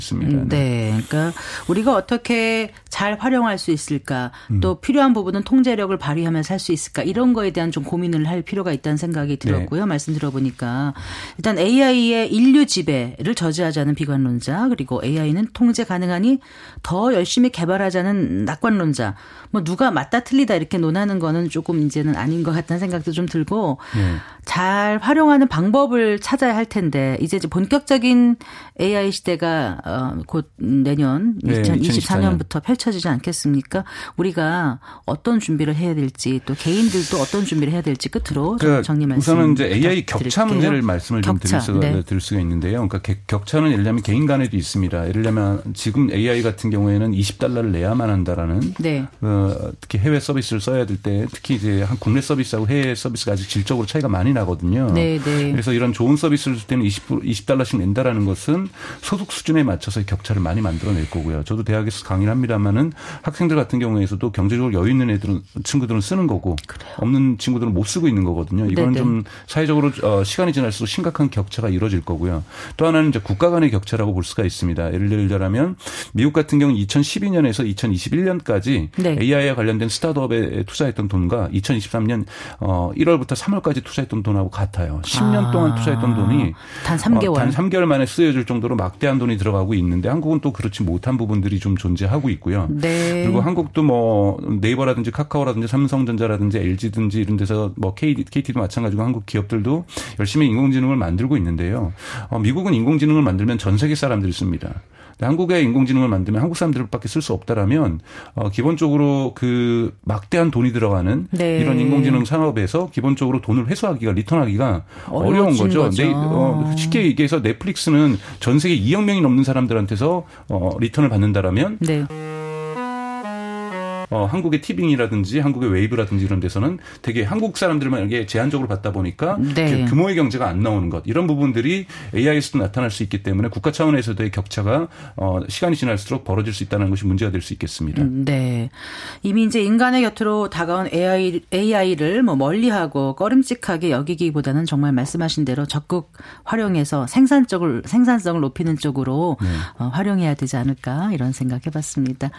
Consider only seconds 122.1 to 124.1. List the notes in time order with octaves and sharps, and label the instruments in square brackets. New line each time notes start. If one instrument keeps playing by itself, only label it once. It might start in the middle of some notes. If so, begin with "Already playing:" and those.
Already playing: [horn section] D#3
B3
G#3
F#3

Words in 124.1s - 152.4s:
어 한국의 티빙이라든지 한국의 웨이브라든지 이런 데서는 되게 한국 사람들만 이게 제한적으로 받다 보니까 네. 규모의 경제가 안 나오는 것 이런 부분들이 AI에서도 나타날 수 있기 때문에 국가 차원에서도의 격차가 어 시간이 지날수록 벌어질 수 있다는 것이 문제가 될 수 있겠습니다. 음, 네. 이미 이제 인간의 곁으로 다가온 AI, AI를 뭐 멀리하고 꺼림칙하게 여기기보다는 정말 말씀하신 대로 적극 활용해서 생산적을, 생산성을 높이는 쪽으로 네. 어, 활용해야 되지 않을까 이런 생각 해봤습니다.